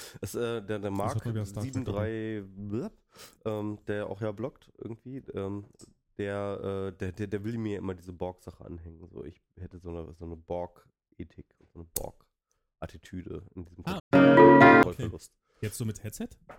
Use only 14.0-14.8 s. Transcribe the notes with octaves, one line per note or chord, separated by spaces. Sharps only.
C#3 A#3 D#4
F4 A4
D#4 F4 G4 F5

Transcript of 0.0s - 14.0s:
Es, äh, der, der Mark hat man wieder Star Trek 73, blub, ähm, der auch ja bloggt irgendwie, ähm, der, äh, der, der, der will mir immer diese Borg-Sache anhängen. So, ich hätte so eine, so eine Borg-Ethik, so eine Borg-Attitüde in diesem Ah, okay.